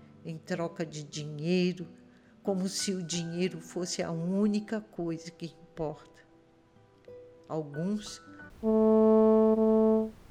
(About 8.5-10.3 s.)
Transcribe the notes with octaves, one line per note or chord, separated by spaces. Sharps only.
A3
A3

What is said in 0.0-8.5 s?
em troca de dinheiro, como se o dinheiro fosse a única coisa que importa. Alguns